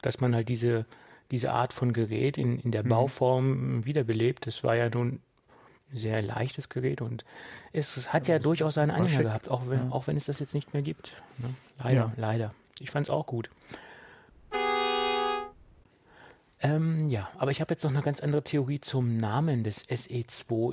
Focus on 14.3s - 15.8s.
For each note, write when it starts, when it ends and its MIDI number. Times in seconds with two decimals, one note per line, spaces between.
14.53 15.48 59
14.53 15.48 67
14.53 15.48 68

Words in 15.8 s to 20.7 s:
Ähm, ja, aber ich habe jetzt noch eine ganz andere Theorie zum Namen des SE2.